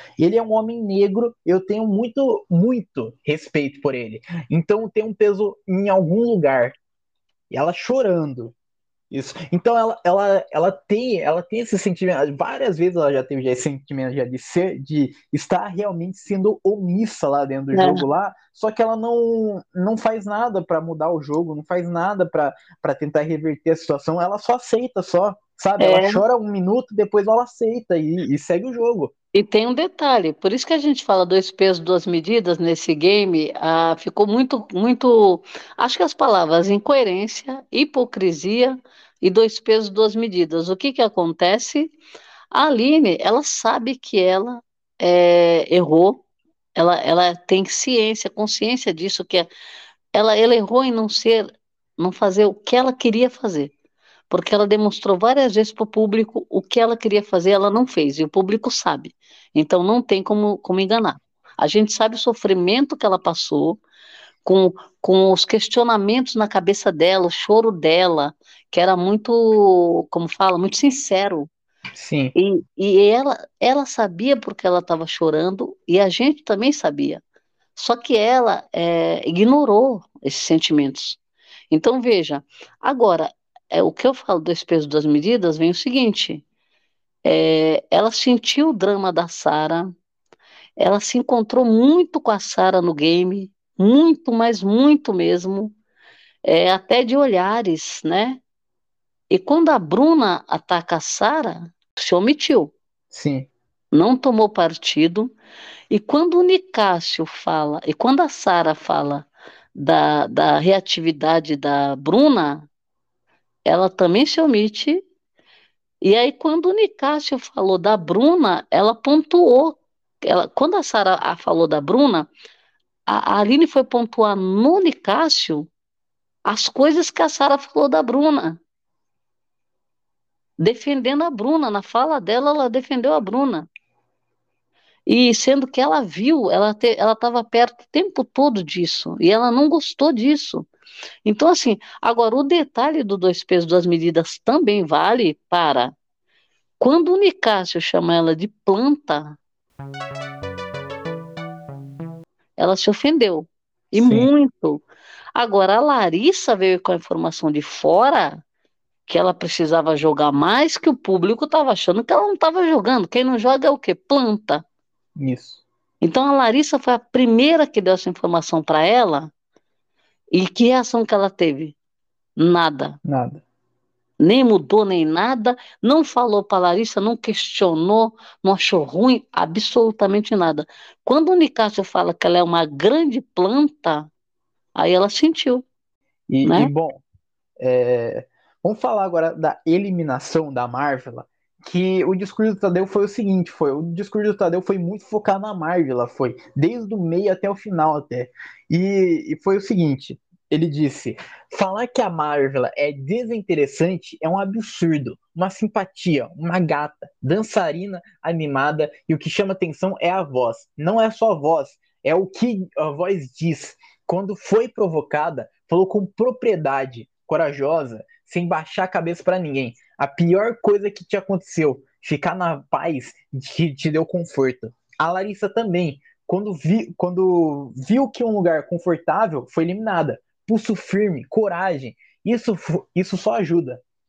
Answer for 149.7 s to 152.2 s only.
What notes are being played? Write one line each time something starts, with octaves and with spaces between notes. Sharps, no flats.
C#3
F#5
C#5 E5
C#3 E5
D5 F#5
F#2 B4 D5
B4 D5
C#3 B4 D5
A4 C#5
E3 B4 D5
E3 D5 F#5
C#3
E3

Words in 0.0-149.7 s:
Ele é um homem negro, eu tenho muito, muito respeito por ele. Então tem um peso em algum lugar. E ela chorando. Isso. Então ela, ela, ela tem ela tem esse sentimento. Várias vezes ela já teve já esse sentimento já de ser de estar realmente sendo omissa lá dentro do é. jogo lá. Só que ela não, não faz nada para mudar o jogo, não faz nada para tentar reverter a situação. Ela só aceita só. Sabe? É. Ela chora um minuto, depois ela aceita e, e, segue o jogo. E tem um detalhe, por isso que a gente fala dois pesos, duas medidas nesse game, ah, ficou muito, muito. Acho que as palavras incoerência, hipocrisia e dois pesos, duas medidas. O que que acontece? A Aline, ela sabe que ela é, errou, ela, ela tem ciência, consciência disso, que é, ela, ela errou em não ser, não fazer o que ela queria fazer porque ela demonstrou várias vezes para o público o que ela queria fazer, ela não fez, e o público sabe. Então não tem como, como enganar. A gente sabe o sofrimento que ela passou, com, com os questionamentos na cabeça dela, o choro dela, que era muito, como fala, muito sincero. Sim. E, e ela, ela sabia porque ela estava chorando, e a gente também sabia. Só que ela é, ignorou esses sentimentos. Então, veja, agora, é, o que eu falo desse peso das medidas vem o seguinte: é, ela sentiu o drama da Sara, ela se encontrou muito com a Sara no game, muito, mas muito mesmo. é, até de olhares, né? E quando a Bruna ataca a Sara, se omitiu. Sim. Não tomou partido. E quando o Nicásio fala, e quando a Sara fala da, da reatividade da Bruna, ela também se omite. E aí, quando o Nicásio falou da Bruna, ela pontuou. Ela, quando a Sara falou da Bruna, a, a Aline foi pontuar no Nicásio as coisas que a Sara falou da Bruna. Defendendo a Bruna. Na fala dela, ela defendeu a Bruna. E sendo que ela viu, ela estava perto o tempo todo disso. E ela não gostou disso. Então, assim, agora o detalhe do dois pesos, duas medidas também vale para quando o Nicásio chama ela de planta,